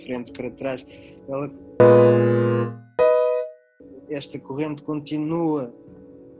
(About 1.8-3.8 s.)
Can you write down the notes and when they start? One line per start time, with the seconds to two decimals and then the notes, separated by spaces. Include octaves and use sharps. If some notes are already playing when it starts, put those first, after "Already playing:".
Already playing: A#2 G#3 B3 B4 D#5
2.99 B4 D#5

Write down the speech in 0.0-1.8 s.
frente para trás. Ela,